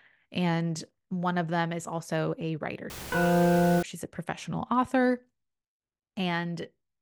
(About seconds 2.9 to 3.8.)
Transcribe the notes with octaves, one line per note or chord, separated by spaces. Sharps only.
F3 B4